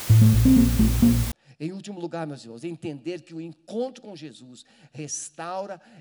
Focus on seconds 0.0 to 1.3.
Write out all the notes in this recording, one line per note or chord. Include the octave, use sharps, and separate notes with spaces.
A2
A3
A#1
C4
A#1 A#3
A#1 A3
A#1 A#3